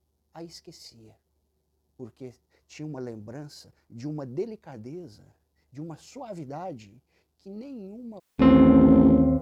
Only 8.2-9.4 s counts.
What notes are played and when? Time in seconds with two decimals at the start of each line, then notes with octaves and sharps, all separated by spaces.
8.39 A1 D#2 C4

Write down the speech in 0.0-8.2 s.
a esquecia, porque tinha uma lembrança de uma delicadeza, de uma suavidade que nenhuma